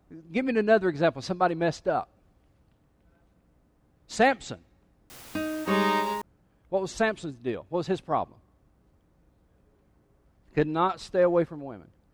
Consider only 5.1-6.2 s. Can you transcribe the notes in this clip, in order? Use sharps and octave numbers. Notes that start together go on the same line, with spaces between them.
D#4
G3 G#3 D#4 C#5 A#5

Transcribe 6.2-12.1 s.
What was Samson's deal? What was his problem? Could not stay away from women.